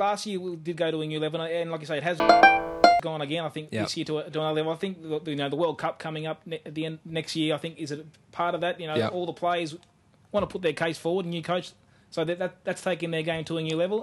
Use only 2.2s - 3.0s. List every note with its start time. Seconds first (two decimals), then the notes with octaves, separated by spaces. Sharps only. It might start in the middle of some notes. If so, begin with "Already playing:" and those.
Already playing: E3 A3 D4
2.29 F5
2.43 G5
2.84 F5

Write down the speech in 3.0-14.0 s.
gone again. I think Yeah. this year to, a, to another level. I think the- you know the World Cup coming up ne- at the end next year. I think is a part of that. You know, Yeah. all the players want to put their case forward. New coach, so that, that that's taking their game to a new level.